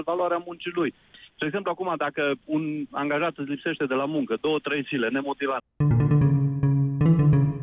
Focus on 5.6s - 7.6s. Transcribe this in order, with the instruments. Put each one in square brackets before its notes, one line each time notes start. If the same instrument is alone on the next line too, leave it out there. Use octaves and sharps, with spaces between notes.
[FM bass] D3
A#2
D3
D3
C#3
C#3
D3
E3
D3
C#3